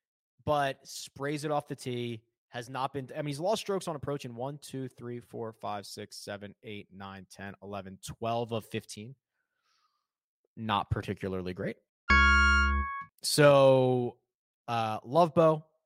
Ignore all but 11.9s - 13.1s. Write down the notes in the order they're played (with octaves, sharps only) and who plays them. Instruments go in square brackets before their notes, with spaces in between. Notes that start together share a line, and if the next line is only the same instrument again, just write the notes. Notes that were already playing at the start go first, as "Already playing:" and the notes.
[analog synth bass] C#2 [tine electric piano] C#6 G#6 C#7 [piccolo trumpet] F6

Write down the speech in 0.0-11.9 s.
but sprays it off the tee. Has not been, I mean, he's lost strokes on approach in 1, 2, 3, 4, 5, 6, 7, 8, 9, 10, 11, 12 of 15. Not particularly great.